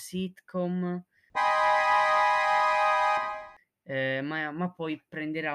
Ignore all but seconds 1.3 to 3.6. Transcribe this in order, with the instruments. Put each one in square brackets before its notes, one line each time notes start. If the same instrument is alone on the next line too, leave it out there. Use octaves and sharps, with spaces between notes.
[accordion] D#5 G5 G#5 B5 C6 D#6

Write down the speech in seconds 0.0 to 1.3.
sitcom,